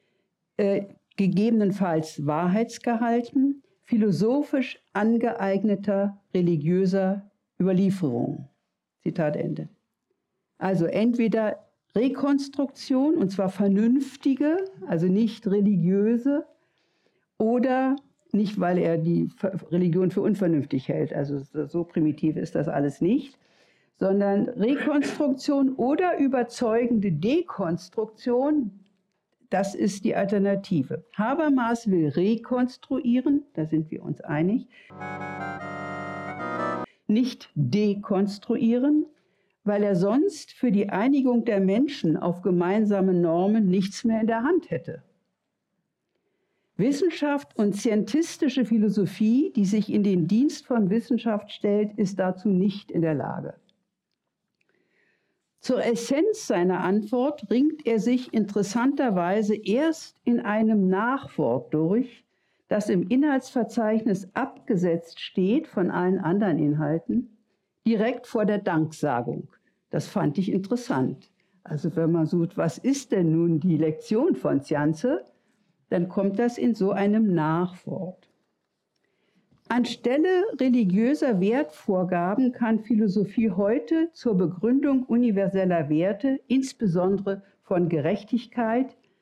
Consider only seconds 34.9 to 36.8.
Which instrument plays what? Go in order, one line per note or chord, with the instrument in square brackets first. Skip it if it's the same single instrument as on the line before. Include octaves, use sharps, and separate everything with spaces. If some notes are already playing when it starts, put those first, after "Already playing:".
Already playing: [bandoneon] G2 D3 F#3
F#5 G#5
F#5 G#5
F5 G5
G2 D3 F#3 D#5 F5
F#5
A#2 F#3 B3 D#4 D#5 F5
D5 E5